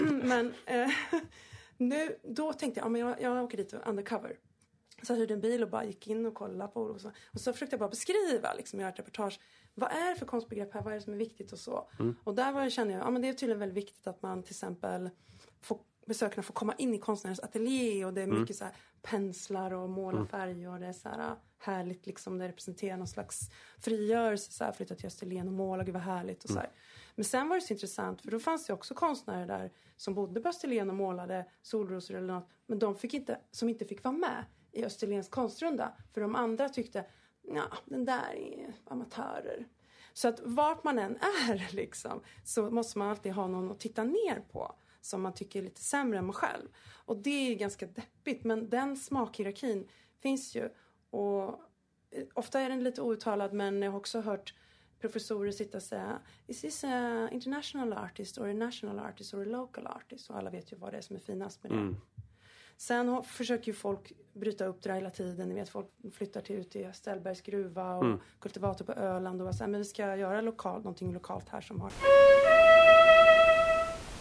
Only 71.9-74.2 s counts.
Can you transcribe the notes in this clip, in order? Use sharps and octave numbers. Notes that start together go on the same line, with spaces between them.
C#5
E5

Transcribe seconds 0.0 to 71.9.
men eh, nu, då tänkte jag, ja, men jag, jag åker dit undercover. Så jag hyrde en bil och bara gick in och kollade på och så. Och så försökte jag bara beskriva, liksom, göra ett reportage. Vad är det för konstbegrepp här? Vad är det som är viktigt och så? Och där var, kände jag, ja men det är tydligen väldigt viktigt att man till exempel får, besökarna får komma in i konstnärens ateljé och det är mycket så här penslar och måla färg och det är så här härligt liksom. Det representerar någon slags frigörelse så här, flytta till Österlen och måla, gud vad härligt och så här. Men sen var det så intressant för då fanns det också konstnärer där som bodde på Österlen och målade solrosor eller något. Men de fick inte, som inte fick vara med i Österlens konstrunda. För de andra tyckte, ja den där är amatörer. Så att vart man än är liksom så måste man alltid ha någon att titta ner på som man tycker är lite sämre än man själv. Och det är ganska deppigt men den smakhierarkin finns ju. Och eh, ofta är den lite outtalad men jag har också hört professorer sitta och säga Is this a international artist or a national artist or a local artist? Och alla vet ju vad det är som är finast med det. Mm. Sen försöker ju folk bryta upp det hela tiden. Ni vet folk flyttar till ut i Ställbergs gruva och mm. kultivator på Öland och säger men vi ska göra lokal, någonting lokalt här som har